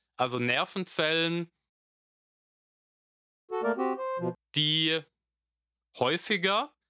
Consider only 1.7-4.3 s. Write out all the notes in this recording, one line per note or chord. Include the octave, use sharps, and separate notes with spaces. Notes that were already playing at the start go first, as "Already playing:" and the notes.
F#4 A4
A3 A#3 A#4 D5
C4 F#4 G4
C5
B2 F3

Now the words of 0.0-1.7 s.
Also Nervenzellen,